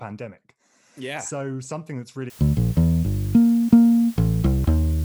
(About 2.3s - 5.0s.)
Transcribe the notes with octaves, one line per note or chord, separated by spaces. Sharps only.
D2
A#1
E2
G1
A#3
A#3
A1
C2
D#2